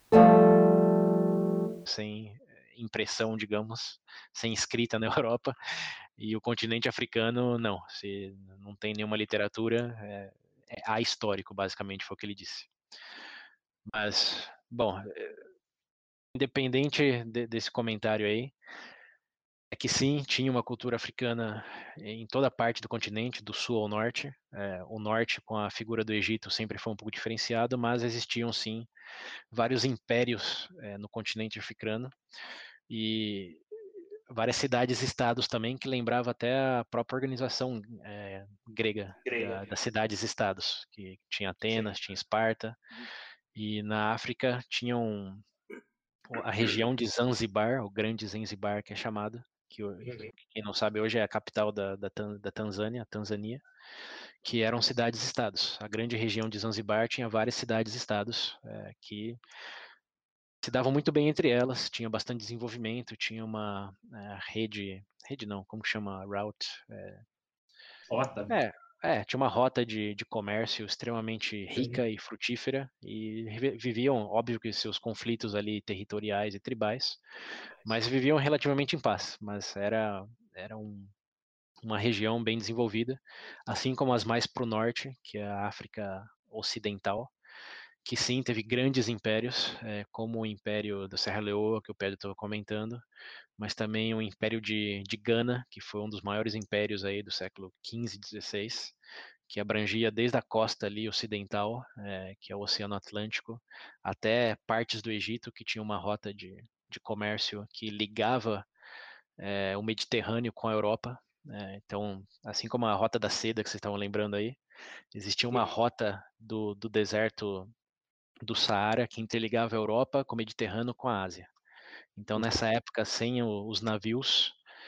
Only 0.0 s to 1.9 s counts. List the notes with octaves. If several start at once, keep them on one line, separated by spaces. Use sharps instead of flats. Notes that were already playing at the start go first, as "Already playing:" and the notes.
F3 G3 A3 A4